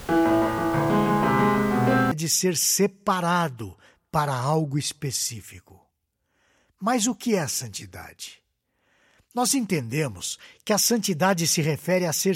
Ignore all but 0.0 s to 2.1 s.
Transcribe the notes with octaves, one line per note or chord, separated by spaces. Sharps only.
E3
A2
A2
E3
D2
G#3
G#3
C3
G#3
G#3
B2
C4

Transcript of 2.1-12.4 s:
de ser separado para algo específico. Mas o que é a santidade? Nós entendemos que a santidade se refere a ser